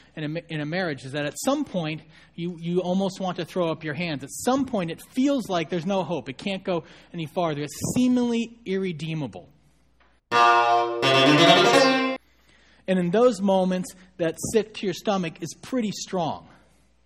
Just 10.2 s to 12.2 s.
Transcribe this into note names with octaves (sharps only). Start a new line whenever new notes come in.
A#2
C3
C3
D3
E3
F3
G3
A#3
C4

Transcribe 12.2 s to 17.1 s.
And in those moments, that sick to your stomach is pretty strong.